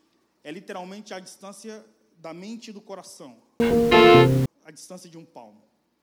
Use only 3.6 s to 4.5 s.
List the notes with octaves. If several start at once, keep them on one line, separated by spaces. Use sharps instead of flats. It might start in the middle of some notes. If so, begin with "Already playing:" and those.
Already playing: A#3
A#3
A#3 F4 A4
C3